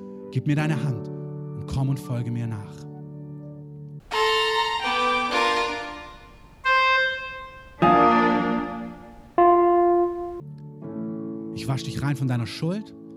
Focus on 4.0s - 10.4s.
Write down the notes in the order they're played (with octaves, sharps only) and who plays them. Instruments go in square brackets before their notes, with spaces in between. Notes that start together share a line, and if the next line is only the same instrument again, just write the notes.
[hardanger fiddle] A4 C6 [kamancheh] A#5
[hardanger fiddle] B3 B4 [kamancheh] G5 D6
[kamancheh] D4 [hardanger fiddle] F4 A#4
[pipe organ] C5
[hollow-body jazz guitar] F3 [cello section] A#3 D4 [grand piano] F5 G#5 D#6
[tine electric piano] F4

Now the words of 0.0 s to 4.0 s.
gib mir deine Hand und komm und folge mir nach.